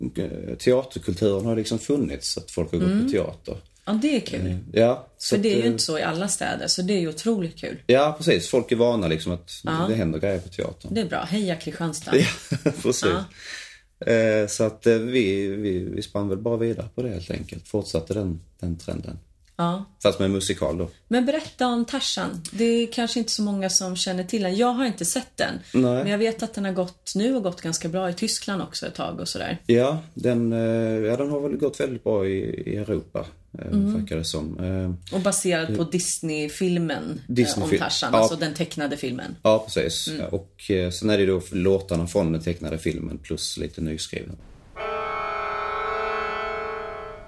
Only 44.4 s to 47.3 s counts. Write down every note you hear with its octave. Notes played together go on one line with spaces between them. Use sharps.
A2 F#3 G#3 A3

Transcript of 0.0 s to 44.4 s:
teaterkulturen har liksom funnits, att folk har gått på teater. Ja, det är kul. Ja, så Mm. För det är ju eh, inte så i alla städer, så det är ju otroligt kul. Ja, precis. Folk är vana liksom att Ja. det händer grejer på teatern. Det är bra. Heja Kristianstad. Ja, precis. Eh, Så att eh, vi, vi, vi spann väl bara vidare på det helt enkelt. Fortsatte den, den trenden. Ja. Fast med musikal då. Men berätta om Tarzan. Det är kanske inte så många som känner till den. Jag har inte sett den. Nej. Men jag vet att den har gått nu och gått ganska bra i Tyskland också ett tag och sådär. Ja, den, eh, ja, den har väl gått väldigt bra i, i Europa, Mm. verkar det som. Eh, Och baserad på Disney-filmen eh, om. Tarzan. Ja. Alltså den tecknade filmen. Ja, precis. Mm. Och eh, sen är det då låtarna från den tecknade filmen plus lite nyskrivna.